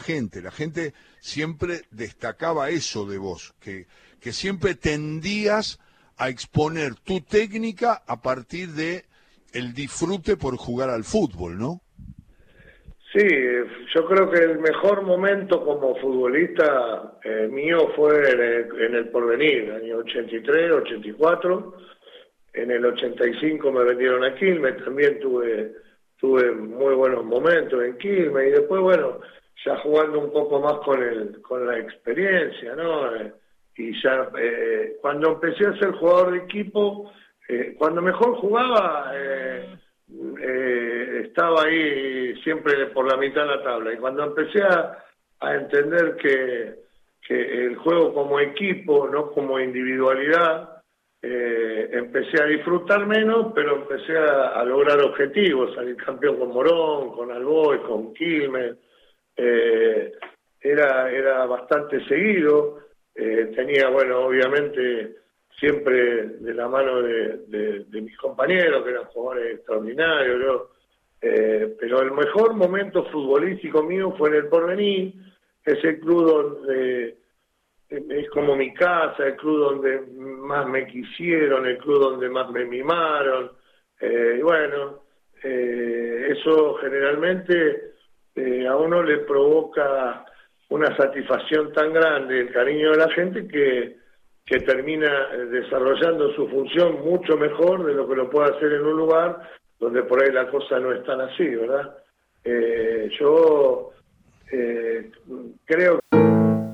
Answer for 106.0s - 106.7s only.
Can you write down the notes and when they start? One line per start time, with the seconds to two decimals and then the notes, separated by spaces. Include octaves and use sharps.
106.12 A2 E3 A3 A#4